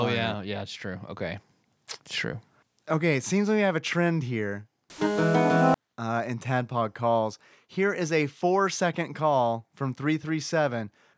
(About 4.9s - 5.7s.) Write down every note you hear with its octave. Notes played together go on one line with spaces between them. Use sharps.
G#3 D#4
E3 D#4
B3 D#4
D4
E3 C#4
C4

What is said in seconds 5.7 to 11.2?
uh, in Tadpog calls. Here is a four second call from 337.